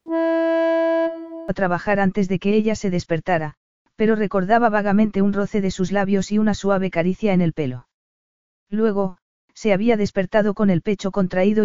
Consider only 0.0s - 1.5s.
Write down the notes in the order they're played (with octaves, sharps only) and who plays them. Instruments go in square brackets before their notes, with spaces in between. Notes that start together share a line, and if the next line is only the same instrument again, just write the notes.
[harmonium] E4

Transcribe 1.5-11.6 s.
a trabajar antes de que ella se despertara, pero recordaba vagamente un roce de sus labios y una suave caricia en el pelo. Luego, se había despertado con el pecho contraído